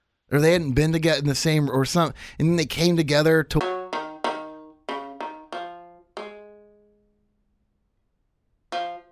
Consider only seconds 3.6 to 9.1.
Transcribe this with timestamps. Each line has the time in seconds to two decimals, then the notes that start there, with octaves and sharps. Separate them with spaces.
3.61 F#3
3.93 D#3
4.24 D#3
4.89 C#3
5.20 D#3
5.52 F3
6.17 G#3
8.72 F3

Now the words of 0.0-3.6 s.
or they hadn't been together in the same or something and they came together to